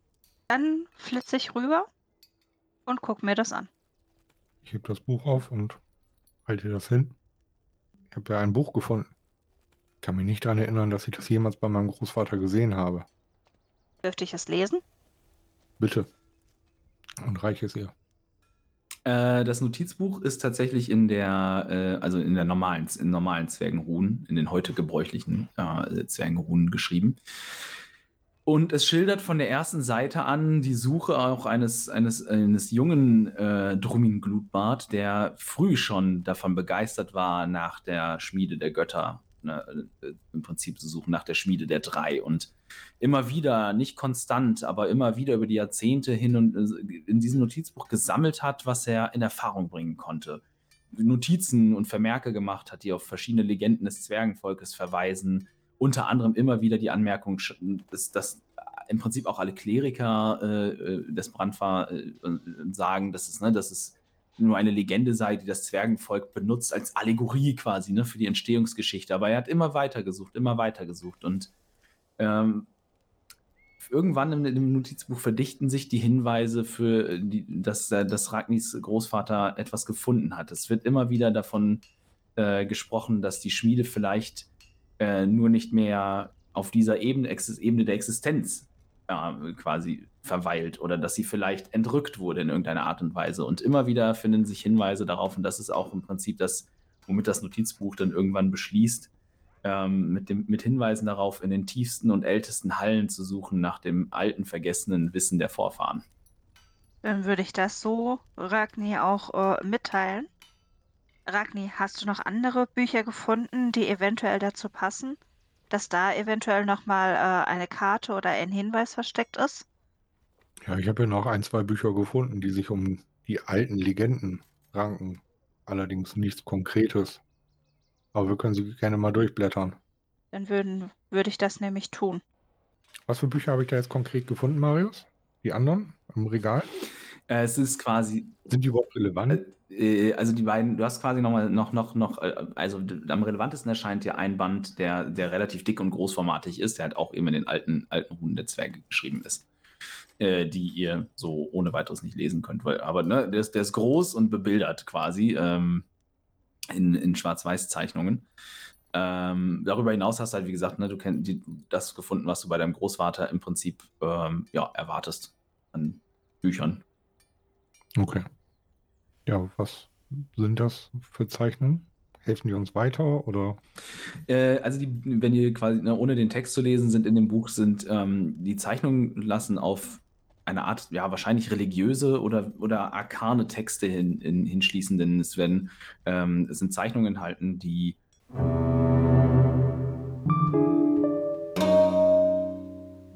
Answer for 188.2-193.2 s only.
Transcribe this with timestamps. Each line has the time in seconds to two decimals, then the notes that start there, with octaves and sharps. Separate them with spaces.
188.32 E2 C3
190.26 D3 E3 D6
190.53 D4 E4 G#4
191.04 D5
191.56 F#2 D#4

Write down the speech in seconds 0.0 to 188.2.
Dann flitze ich rüber und guck mir das an. Ich heb das Buch auf und halte das hin. Ich habe ja ein Buch gefunden. Ich kann mich nicht daran erinnern, dass ich das jemals bei meinem Großvater gesehen habe. Dürfte ich es lesen? Bitte. Und reiche es ihr. Äh, das Notizbuch ist tatsächlich in der, äh, also in der normalen, in normalen Zwergenruhen, in den heute gebräuchlichen äh, Zwergenruhen geschrieben. Und es schildert von der ersten Seite an die Suche auch eines, eines, eines jungen äh, Drumin Glutbart, der früh schon davon begeistert war, nach der Schmiede der Götter ne, äh, im Prinzip zu suchen nach der Schmiede der drei und immer wieder, nicht konstant, aber immer wieder über die Jahrzehnte hin und äh, in diesem Notizbuch gesammelt hat, was er in Erfahrung bringen konnte. Notizen und Vermerke gemacht hat, die auf verschiedene Legenden des Zwergenvolkes verweisen. Unter anderem immer wieder die Anmerkung, dass, dass im Prinzip auch alle Kleriker äh, des Brandfahr äh, sagen, dass es, ne, dass es nur eine Legende sei, die das Zwergenvolk benutzt als Allegorie quasi ne, für die Entstehungsgeschichte. Aber er hat immer weiter gesucht, immer weiter gesucht. Und ähm, irgendwann in dem Notizbuch verdichten sich die Hinweise für, die, dass, äh, dass Ragnis Großvater etwas gefunden hat. Es wird immer wieder davon äh, gesprochen, dass die Schmiede vielleicht äh, nur nicht mehr auf dieser Ebene, Ebene der Existenz äh, quasi verweilt oder dass sie vielleicht entrückt wurde in irgendeiner Art und Weise. Und immer wieder finden sich Hinweise darauf, und das ist auch im Prinzip das, womit das Notizbuch dann irgendwann beschließt, ähm, mit, dem, mit Hinweisen darauf, in den tiefsten und ältesten Hallen zu suchen nach dem alten, vergessenen Wissen der Vorfahren. Dann würde ich das so Ragni auch äh, mitteilen. Ragni, hast du noch andere Bücher gefunden, die eventuell dazu passen? Dass da eventuell nochmal äh, eine Karte oder ein Hinweis versteckt ist? Ja, ich habe ja noch ein, zwei Bücher gefunden, die sich um die alten Legenden ranken. Allerdings nichts Konkretes. Aber wir können sie gerne mal durchblättern. Dann würden, würde ich das nämlich tun. Was für Bücher habe ich da jetzt konkret gefunden, Marius? Die anderen im Regal? Äh, es ist quasi. Sind die überhaupt relevant? Äh, also die beiden, du hast quasi nochmal noch, noch, noch, äh, also am relevantesten erscheint dir ein Band, der, der relativ dick und großformatig ist, der halt auch eben in den alten, alten Runen der Zwerge geschrieben ist. Äh, die ihr so ohne weiteres nicht lesen könnt. Weil, aber ne, der, ist, der ist groß und bebildert quasi ähm, in, in Schwarz-Weiß-Zeichnungen. Ähm, darüber hinaus hast du halt, wie gesagt, ne, du kennst die, das gefunden, was du bei deinem Großvater im Prinzip ähm, ja, erwartest an Büchern. Okay. Ja, was sind das für Zeichnungen? Helfen die uns weiter oder? Äh, also die, wenn ihr quasi ne, ohne den Text zu lesen sind in dem Buch sind ähm, die Zeichnungen lassen auf eine Art, ja, wahrscheinlich religiöse oder, oder arkane Texte hin, hin, hinschließen, denn es werden, ähm, es sind Zeichnungen enthalten, die,